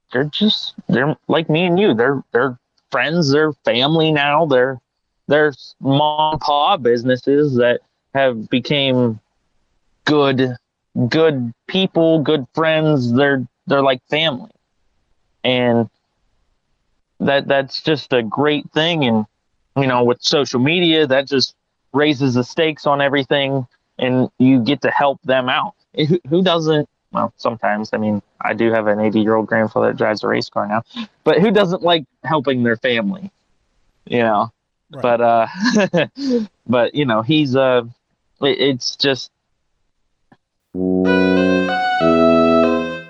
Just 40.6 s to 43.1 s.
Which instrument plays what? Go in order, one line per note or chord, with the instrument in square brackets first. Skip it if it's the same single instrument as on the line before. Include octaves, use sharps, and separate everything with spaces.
[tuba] F#2
[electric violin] B4
C5
F#5
[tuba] E2 [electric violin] E5
[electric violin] C5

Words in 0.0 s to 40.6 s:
they're just they're like me and you. They're they're friends, they're family now. They're they're mom pa businesses that have became good good people, good friends. They're they're like family, and that that's just a great thing. And you know, with social media, that just raises the stakes on everything, and you get to help them out. Who, who doesn't? Well, sometimes. I mean, I do have an 80 year old grandfather that drives a race car now, but who doesn't like helping their family? You know. Right. But uh, but you know, he's uh, it's just